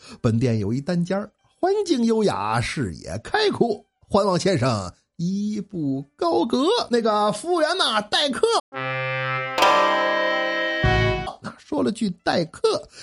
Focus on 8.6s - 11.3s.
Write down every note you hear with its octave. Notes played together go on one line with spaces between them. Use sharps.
C3 C4
D3 G3 E4 D#5
A1 A2 C#3 F#4